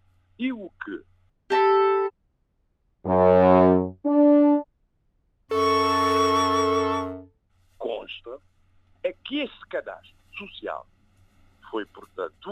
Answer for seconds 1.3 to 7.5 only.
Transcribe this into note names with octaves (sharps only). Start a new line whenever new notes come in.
G4 A4 A#5 B5
F#2
D4
F#2 A4 C#6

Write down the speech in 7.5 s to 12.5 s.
consta é que esse cadastro social foi, portanto,